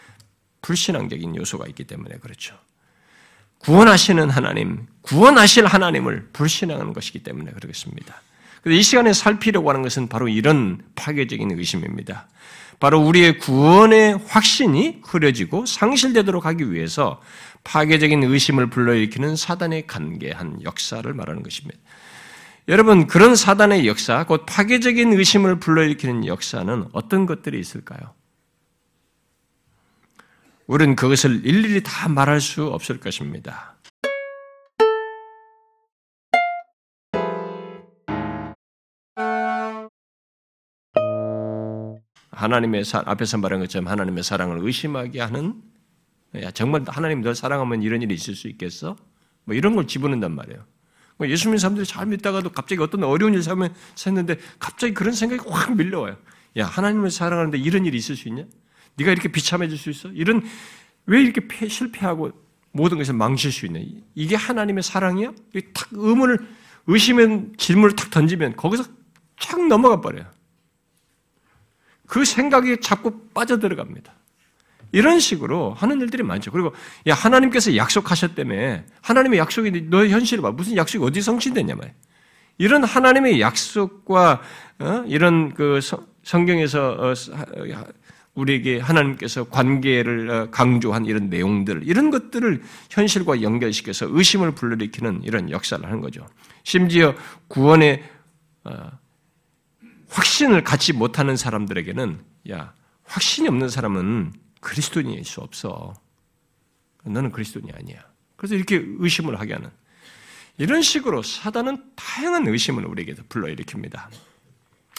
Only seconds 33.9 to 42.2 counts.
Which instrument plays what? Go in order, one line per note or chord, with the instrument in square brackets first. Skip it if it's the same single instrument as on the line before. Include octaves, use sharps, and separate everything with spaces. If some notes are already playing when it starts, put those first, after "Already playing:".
[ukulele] C#5
A4
F5
[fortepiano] F3 G3 G#4 A4 B4 E5
D#2 A2 G#3
[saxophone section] A3 [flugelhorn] F#5
[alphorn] A2 [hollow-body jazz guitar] D#5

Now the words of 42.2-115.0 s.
하나님의 사, 앞에서 말한 것처럼 하나님의 사랑을 의심하게 하는 야, 정말 하나님 널 사랑하면 이런 일이 있을 수 있겠어? 뭐 이런 걸 집어넣는단 말이에요. 뭐 예수 믿는 사람들이 잘 믿다가도 갑자기 어떤 어려운 일 사면 샀는데 갑자기 그런 생각이 확 밀려와요. 야 하나님을 사랑하는데 이런 일이 있을 수 있냐? 네가 이렇게 비참해질 수 있어? 이런 왜 이렇게 실패하고 모든 것을 망칠 수 있냐? 이게 하나님의 사랑이야? 탁 의문을 의심의 질문을 탁 던지면 거기서 착 넘어가 버려요. 그 생각이 자꾸 빠져들어갑니다. 이런 식으로 하는 일들이 많죠. 그리고 야 하나님께서 약속하셨다며 하나님의 약속이 너의 현실을 봐 무슨 약속이 어디 성취됐냐 말. 이런 하나님의 약속과 어? 이런 그 성경에서 어, 우리에게 하나님께서 관계를 어, 강조한 이런 내용들 이런 것들을 현실과 연결시켜서 의심을 불러일으키는 이런 역사를 하는 거죠. 심지어 구원의 어, 확신을 갖지 못하는 사람들에게는 야 확신이 없는 사람은 그리스도인일 수 없어. 너는 그리스도인이 아니야. 그래서 이렇게 의심을 하게 하는 이런 식으로 사단은 다양한 의심을 우리에게 불러일으킵니다.